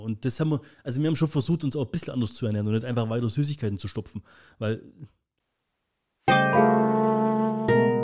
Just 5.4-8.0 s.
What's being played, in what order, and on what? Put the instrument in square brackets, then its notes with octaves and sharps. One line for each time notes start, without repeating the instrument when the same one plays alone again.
[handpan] C#3 G3 A3 [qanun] C5 D#5 D6 [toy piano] G5
[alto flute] A3 [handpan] F4 F#4 A#4 [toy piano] G#4 F5 B5
[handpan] B2 G#3 B3 [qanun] A#4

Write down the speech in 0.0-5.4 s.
Und das haben wir, also wir haben schon versucht, uns auch ein bisschen anders zu ernähren und nicht einfach weiter Süßigkeiten zu stopfen. Weil